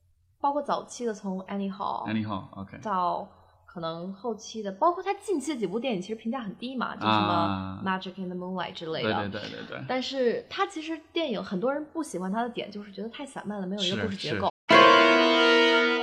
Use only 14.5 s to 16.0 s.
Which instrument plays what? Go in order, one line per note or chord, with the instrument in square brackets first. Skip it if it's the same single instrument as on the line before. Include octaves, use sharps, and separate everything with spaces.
[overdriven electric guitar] B3 [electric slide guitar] E4 [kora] F4 C5 C#5 [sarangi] A#4
[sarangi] A#4